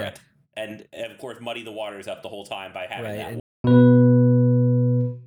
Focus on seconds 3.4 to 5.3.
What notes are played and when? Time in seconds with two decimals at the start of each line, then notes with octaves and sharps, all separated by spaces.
3.64 B2 B4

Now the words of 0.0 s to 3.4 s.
Yeah. it. And, of course, muddy the waters up the whole time by having right, that and